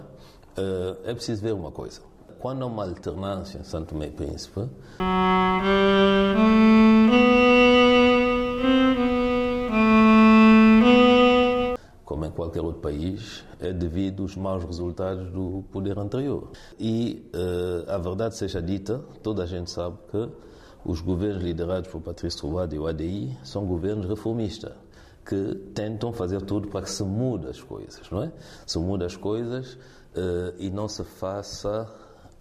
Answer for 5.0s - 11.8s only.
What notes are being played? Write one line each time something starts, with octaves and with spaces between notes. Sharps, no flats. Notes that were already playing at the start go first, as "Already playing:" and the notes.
Already playing: F#3
G3
A3
B3
C4
B3
A3
B3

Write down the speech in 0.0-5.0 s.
Uh, é preciso ver uma coisa. Quando há uma alternância em Santo e Príncipe,